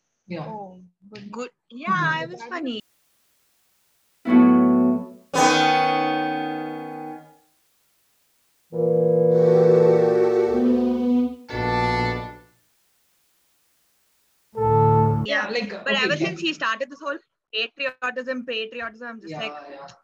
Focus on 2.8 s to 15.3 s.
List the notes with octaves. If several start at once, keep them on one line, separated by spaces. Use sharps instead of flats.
A2 F#3 B3 E4
D#3 B3 C#4
A#2 E3
F#4 G4 A4
D2 B3
A#1 B2 D4 A4
D2 A2 A4